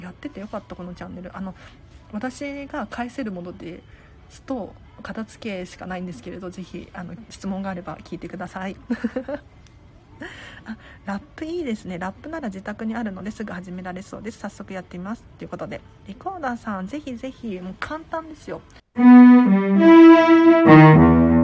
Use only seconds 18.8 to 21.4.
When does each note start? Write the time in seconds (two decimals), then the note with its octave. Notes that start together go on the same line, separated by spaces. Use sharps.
18.99 B3
19.49 G3
19.80 E4
20.68 D#3
20.98 E2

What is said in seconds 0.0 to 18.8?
やっててよかったこのチャンネル。あの私が返せるものですと片付けしかないんですけれどぜひあの質問があれば聞いてください。あラップいいですね。ラップなら自宅にあるのですぐ始められそうです。早速やってみます。ということでリコーダーさんぜひぜひもう簡単ですよ。